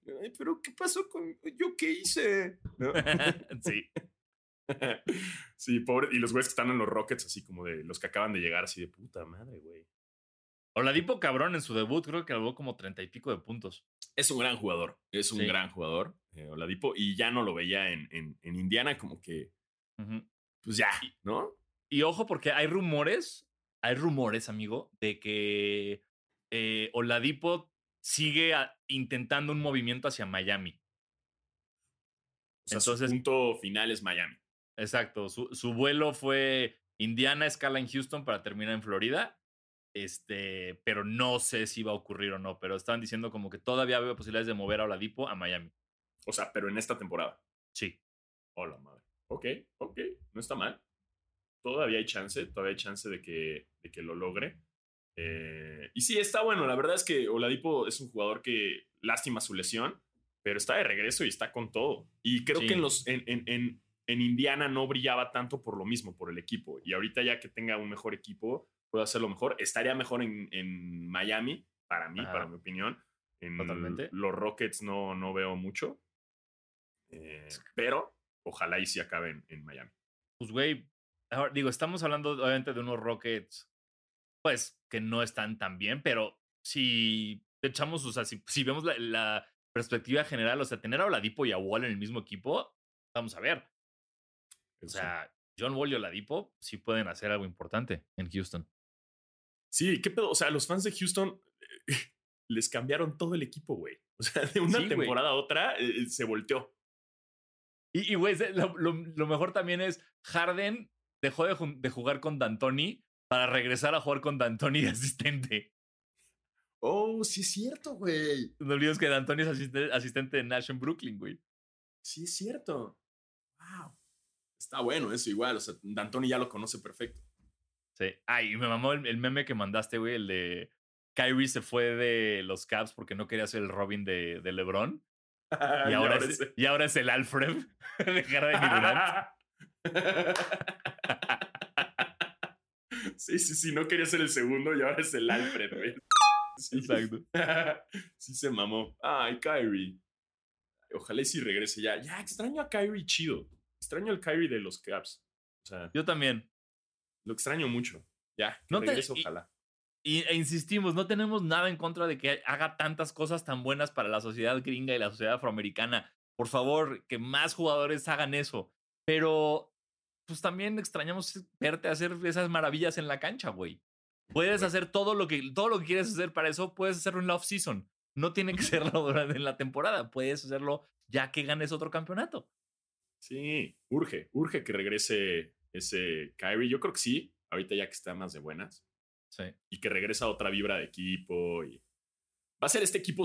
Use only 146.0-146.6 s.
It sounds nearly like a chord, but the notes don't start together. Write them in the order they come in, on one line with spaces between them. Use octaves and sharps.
D#6 D6 G#5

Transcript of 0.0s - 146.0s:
Ay, pero ¿qué pasó con yo qué hice? ¿No? sí. sí, pobre. Y los güeyes que están en los Rockets, así como de los que acaban de llegar, así de puta madre, güey. Oladipo cabrón en su debut, creo que algo como treinta y pico de puntos. Es un gran jugador. Es un Sí. gran jugador, eh, Oladipo. Y ya no lo veía en, en, en Indiana, como que, pues ya, ¿no? Y ojo, porque hay rumores, hay rumores, amigo, de que eh, Oladipo sigue a- intentando un movimiento hacia Miami. O sea, Entonces- su punto final es Miami. Exacto. Su, su vuelo fue Indiana, escala en Houston para terminar en Florida. Este, pero no sé si va a ocurrir o no. Pero estaban diciendo como que todavía veo posibilidades de mover a Oladipo a Miami. O sea, pero en esta temporada. Sí. Hola, madre. Ok, ok, no está mal. Todavía hay chance, todavía hay chance de que, de que lo logre. Eh, y sí, está bueno. La verdad es que Oladipo es un jugador que lástima su lesión, pero está de regreso y está con todo. Y creo Sí. que en, los, en, en, en, en Indiana no brillaba tanto por lo mismo, por el equipo. Y ahorita ya que tenga un mejor equipo, puede hacerlo mejor. Estaría mejor en, en Miami, para mí, Ajá. para mi opinión. En Totalmente. los Rockets no, no veo mucho. Eh, pero ojalá y si acaben en Miami. Pues, güey, ahora digo, estamos hablando obviamente de unos Rockets, pues, que no están tan bien, pero si echamos, o sea, si, si vemos la, la perspectiva general, o sea, tener a Oladipo y a Wall en el mismo equipo, vamos a ver. O sea, John Wall y Oladipo sí pueden hacer algo importante en Houston. sí, qué pedo. O sea, los fans de Houston eh, les cambiaron todo el equipo, güey. O sea, de una Sí, temporada a otra eh, se volteó. Y, güey, lo, lo- lo mejor también es Harden dejó de, jugar con D'Antoni para regresar a jugar con D'Antoni de asistente. Oh, sí es cierto, güey. No olvides que D'Antoni es asistente, asistente de Nash en Brooklyn, güey. Sí es cierto. Wow. Está bueno eso igual. O sea, D'Antoni ya lo conoce perfecto. Sí. Ay, me mamó el, el meme que mandaste, güey, el de Kyrie se fue de los Cavs porque no quería ser el Robin de, de LeBron. Y ahora, es, y ahora es el Alfred de Harden y Durant. Sí, sí, sí, no quería ser el segundo y ahora es el Alfred, güey.